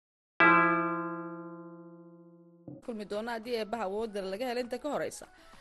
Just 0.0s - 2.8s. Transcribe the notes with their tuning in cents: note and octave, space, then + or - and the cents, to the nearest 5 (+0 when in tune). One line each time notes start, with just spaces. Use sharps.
F3 -25 E4 +0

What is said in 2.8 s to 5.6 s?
kulmi doono haddii eebaha awoodara laga hela inta ka horeysa